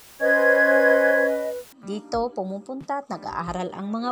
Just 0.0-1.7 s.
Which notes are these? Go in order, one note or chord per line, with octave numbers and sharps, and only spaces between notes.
C#4 B4 C5 D#5 G#6